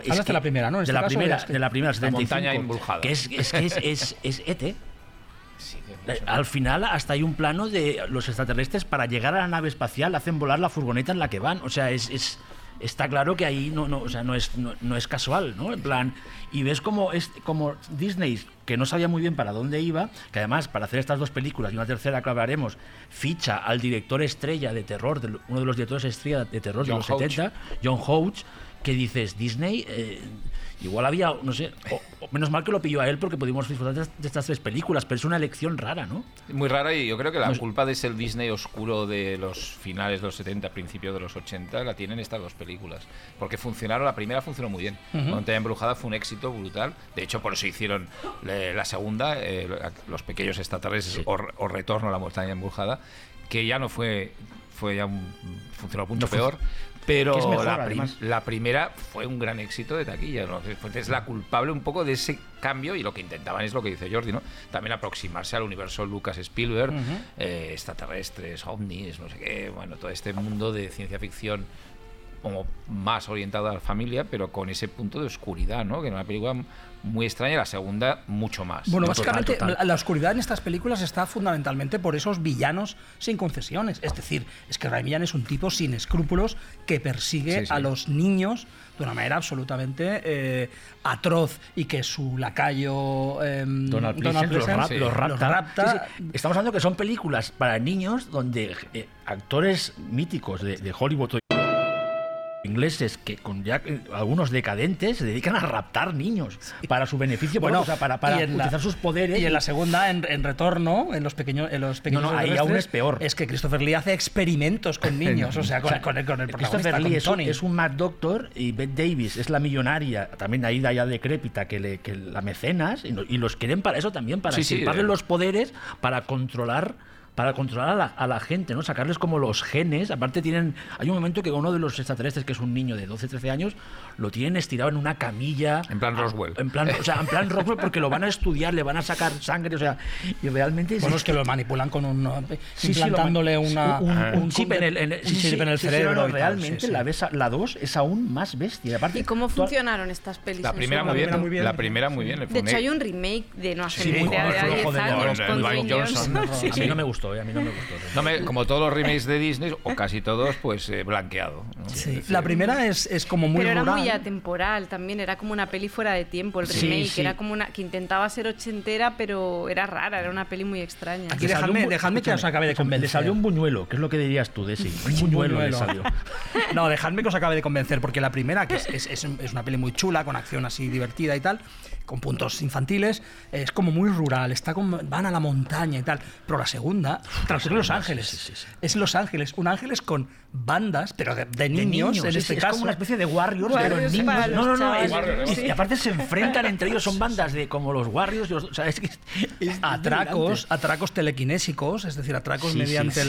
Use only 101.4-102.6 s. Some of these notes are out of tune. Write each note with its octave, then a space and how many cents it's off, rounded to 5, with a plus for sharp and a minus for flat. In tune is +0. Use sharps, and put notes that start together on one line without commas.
E5 -15